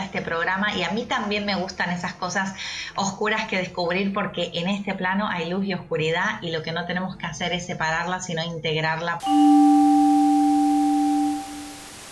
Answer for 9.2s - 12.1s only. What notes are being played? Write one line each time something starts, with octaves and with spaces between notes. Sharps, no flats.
D4 G5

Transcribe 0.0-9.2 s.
este programa y a mí también me gustan esas cosas oscuras que descubrir porque en este plano hay luz y oscuridad y lo que no tenemos que hacer es separarla, sino integrarla